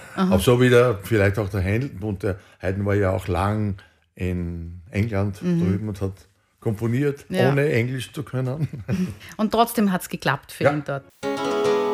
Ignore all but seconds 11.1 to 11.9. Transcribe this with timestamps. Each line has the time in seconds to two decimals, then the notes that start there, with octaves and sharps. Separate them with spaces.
11.23 G#3 C#4
11.37 C#4 E4
11.44 B3
11.51 C#4 E4
11.64 G#3 B3 D4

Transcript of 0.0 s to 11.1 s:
Aber so wie der, vielleicht auch der Händel. Und der Haydn war ja auch lang in England mhm. drüben und hat komponiert, ja. ohne Englisch zu können. Und trotzdem hat es geklappt für ja. ihn dort.